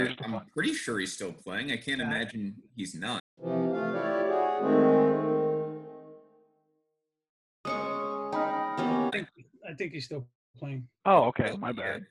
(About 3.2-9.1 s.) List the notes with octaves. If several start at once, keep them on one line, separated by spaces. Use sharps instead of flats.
C3 E3 F3
A3 F4 F5
E4 G4 C#5 D5
F#4 G#4
D#3 G#3 A3 C4
D#3
G#3 C#4 C#6 D#6
D#4 G5 B5 F6
E3 A#3 B3 C#4 G4